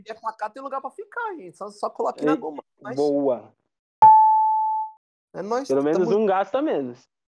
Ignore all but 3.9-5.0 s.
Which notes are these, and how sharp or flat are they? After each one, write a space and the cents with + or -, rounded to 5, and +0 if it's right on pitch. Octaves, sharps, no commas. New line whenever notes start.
A5 -15